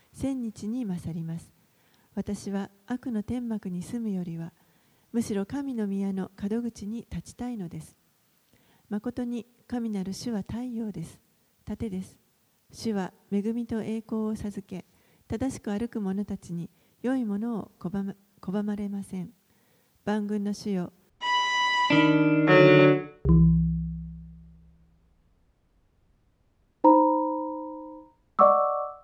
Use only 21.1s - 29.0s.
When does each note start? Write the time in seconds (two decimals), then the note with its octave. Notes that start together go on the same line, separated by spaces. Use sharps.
21.23 B5
21.90 D#3 D4
22.48 D3 F#3
23.25 C2 E3
26.84 D#4 C5 A#5 B5
28.39 D5 D#5 F#5 C#6 D6 E6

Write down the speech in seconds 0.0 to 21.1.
千日に勝ります。私は悪の天幕に住むよりは、むしろ神の宮の門口に立ちたいのです。誠に神なる主は太陽です。盾です。主は恵みと栄光を授け、正しく歩く者たちに良いものを拒ま拒まれません。万軍の主よ、